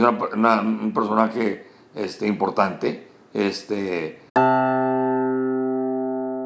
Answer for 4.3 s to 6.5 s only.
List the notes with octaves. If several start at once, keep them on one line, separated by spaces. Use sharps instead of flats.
C3 A5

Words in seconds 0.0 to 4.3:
una- una- un personaje este, importante, este,